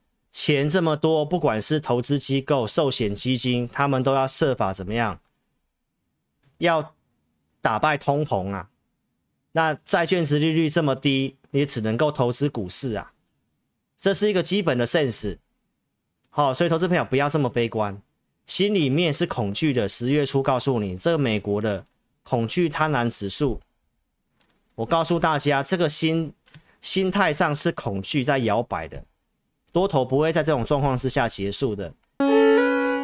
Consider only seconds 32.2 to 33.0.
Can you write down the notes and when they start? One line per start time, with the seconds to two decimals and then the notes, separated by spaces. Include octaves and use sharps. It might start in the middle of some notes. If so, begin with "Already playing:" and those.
Already playing: C#4
32.28 A4
32.58 B4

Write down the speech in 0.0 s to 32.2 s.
钱这么多，不管是投资机构、寿险基金，他们都要设法怎么样，要打败通膨啊！那债券值利率这么低，你只能够投资股市啊，这是一个基本的 sense。好，所以投资朋友不要这么悲观。心里面是恐惧的。十月初告诉你，这个美国的恐惧贪婪指数，我告诉大家，这个心心态上是恐惧在摇摆的，多头不会在这种状况之下结束的，